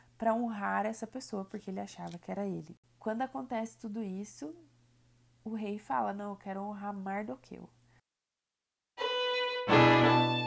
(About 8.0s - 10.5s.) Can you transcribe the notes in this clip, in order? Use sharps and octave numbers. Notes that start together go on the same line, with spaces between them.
B4
B2 D4 E4 G#4
A5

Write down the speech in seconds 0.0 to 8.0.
para honrar essa pessoa, porque ele achava que era ele. Quando acontece tudo isso, o rei fala: Não, eu quero honrar Mardoqueu,